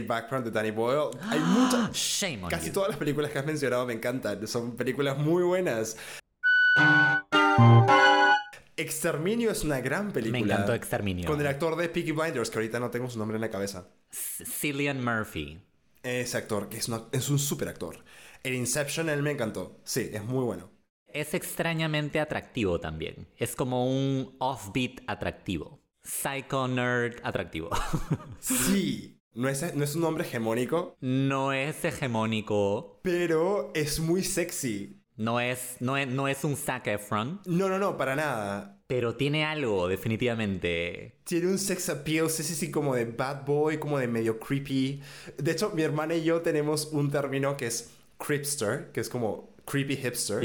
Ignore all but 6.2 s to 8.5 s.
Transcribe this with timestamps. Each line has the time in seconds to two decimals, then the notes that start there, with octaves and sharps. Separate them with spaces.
6.44 F#6
6.76 G2 C#3
7.32 D4 G4 F6
7.58 A#2 C6
7.88 C4 D4 G#5 B5 F#6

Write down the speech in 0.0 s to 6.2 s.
background de Danny Boyle. Hay muchas. Shame on Casi you. todas las películas que has mencionado me encantan, son películas muy buenas.